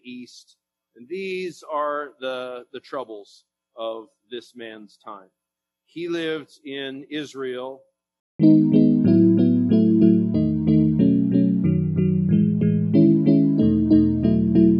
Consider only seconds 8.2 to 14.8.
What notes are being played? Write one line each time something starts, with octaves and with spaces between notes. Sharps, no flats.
D#3 G#3 B3 D#4
D#3 G#3 B3 D#4
A2 F#3 B3 E4
A2 F#3 B3 E4
A2 F#3 A3 E4
A2 F#3 A3 E4
E2 D#3 A3 D#4
E2 D#3 A3 D#4
B2 F#3 A3 C#4
B2 F#3 A3 C#4
F#2 D#3 F#3
F#2 D#3 F#3
A2 E3 G#3
A2 E3 G#3
D#3 G#3 C#4 E4
D#3 G#3 C#4 E4
E2 B2 A3 D#4
E2 B2 A3 D#4
E2 B2 F#3 A3 E4
B2 F#3 A3 E4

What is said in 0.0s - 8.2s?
east. And these are the, the troubles of this man's time. He lived in Israel,